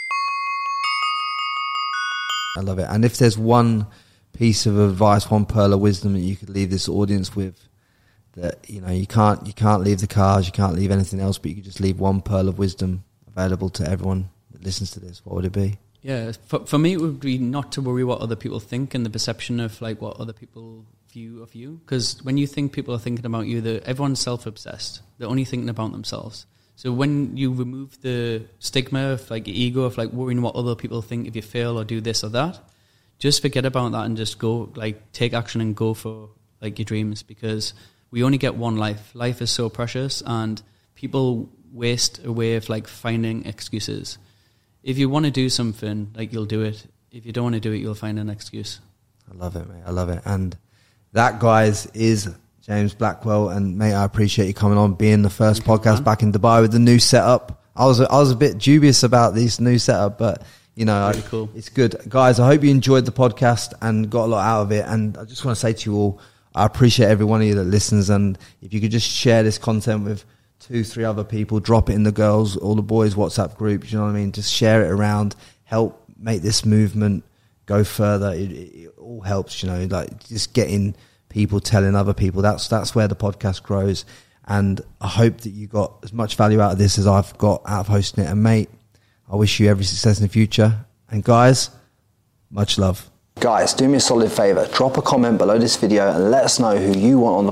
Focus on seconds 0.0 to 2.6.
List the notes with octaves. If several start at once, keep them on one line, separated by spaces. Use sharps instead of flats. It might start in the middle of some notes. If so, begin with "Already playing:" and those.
Already playing: C7
C#6
C#6
C#6
C#6
D#6 C#7
D#6
D#6
D#6
D#6
D#6
F#6
D#6
D#6 G7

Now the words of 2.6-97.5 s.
I love it. And if there's one piece of advice, one pearl of wisdom that you could leave this audience with, that you know you can't you can't leave the cars, you can't leave anything else, but you could just leave one pearl of wisdom available to everyone that listens to this. What would it be? Yeah, for, for me, it would be not to worry what other people think and the perception of like what other people view of you. Because when you think people are thinking about you, the, everyone's self-obsessed. They're only thinking about themselves. So when you remove the stigma of like ego of like worrying what other people think if you fail or do this or that, just forget about that and just go like take action and go for like your dreams because we only get one life. Life is so precious and people waste away of like finding excuses if you want to do something, like you'll do it. If you don't want to do it, you'll find an excuse. I love it, mate. I love it. And that, guys, is James Blackwell. And mate, I appreciate you coming on, being the first you, podcast man. back in Dubai with the new setup. I was I was a bit dubious about this new setup, but you know, I- cool. it's good, guys. I hope you enjoyed the podcast and got a lot out of it. And I just want to say to you all, I appreciate every one of you that listens. And if you could just share this content with two, three other people, drop it in the girls, all the boys WhatsApp group. You know what I mean? Just share it around, help make this movement go further. It, it, it all helps, you know, like just getting people telling other people. That's that's where the podcast grows. And I hope that you got as much value out of this as I've got out of hosting it. And mate, I wish you every success in the future. And guys, much love. Guys, do me a solid favor. Drop a comment below this video and let us know who you want on the